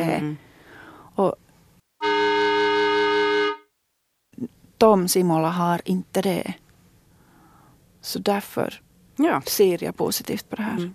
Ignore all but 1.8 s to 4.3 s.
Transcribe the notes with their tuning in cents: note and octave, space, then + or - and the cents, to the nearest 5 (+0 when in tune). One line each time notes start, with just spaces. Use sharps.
D#4 -35 G#4 +0